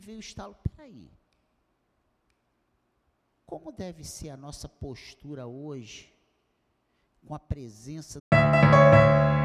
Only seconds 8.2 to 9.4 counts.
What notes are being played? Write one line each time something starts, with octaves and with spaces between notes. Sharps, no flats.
D2 E5
E5
D2
C#5
D2 E5